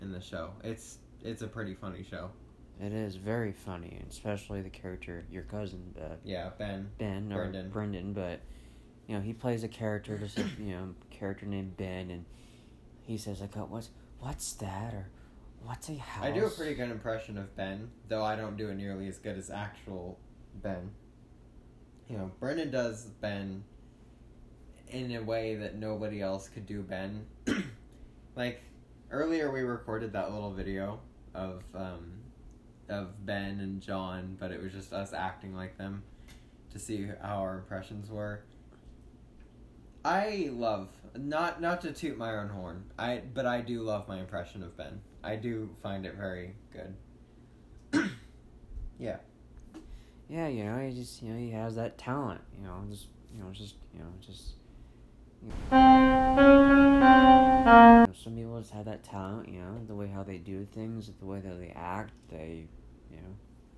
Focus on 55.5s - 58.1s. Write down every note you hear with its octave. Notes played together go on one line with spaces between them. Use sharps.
C4
C#4
C#4
C4
A#3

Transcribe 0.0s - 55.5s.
in the show. It's it's a pretty funny show. it is very funny, and especially the character, your cousin, uh, Yeah, Ben. Ben or Brendan. Brendan, but you know he plays a character, just you know character named Ben, and he says like, oh, "What's what's that?" or "What's a house?" I do a pretty good impression of Ben, though I don't do it nearly as good as actual Ben. You know, Brendan does Ben in a way that nobody else could do Ben. like earlier, we recorded that little video of um, of Ben and John, but it was just us acting like them to see how our impressions were. I love not not to toot my own horn. I but I do love my impression of Ben. I do find it very good. yeah. Yeah, you know, he just you know he has that talent. You know, just you know, just you know, just you